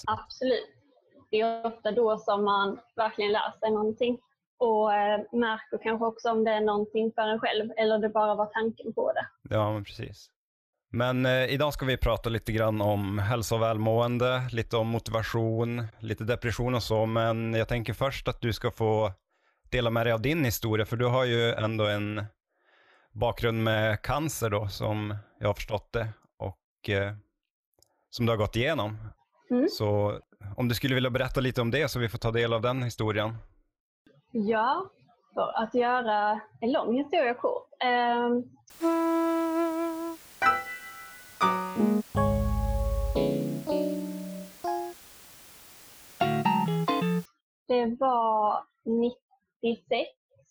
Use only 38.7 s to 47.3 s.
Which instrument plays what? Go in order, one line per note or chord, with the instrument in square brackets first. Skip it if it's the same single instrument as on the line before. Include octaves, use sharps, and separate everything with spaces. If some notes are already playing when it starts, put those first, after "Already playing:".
[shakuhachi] E4
[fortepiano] G5 E6 [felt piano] F#6 B6
[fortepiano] F#3 D6 D#6
[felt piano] G#3 A#3
[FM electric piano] G#1 C#2 G#3 C#5 G#5 C#6
D3 F3 G#3 B3 C#4 E4
F#3 D4 D#4
F4 G#5
[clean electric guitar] D2 A2 C3 F#4 F5
D2 F#3 G#3 G5 A5 A#5
E3 G#4
C#4 D#4 A4 B4 F5 C6
F3 A4